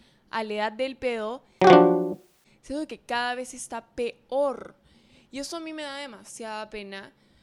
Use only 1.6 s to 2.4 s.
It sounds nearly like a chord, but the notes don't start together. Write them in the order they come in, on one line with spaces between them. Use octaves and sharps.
F#3 G4 F#4 F3 D4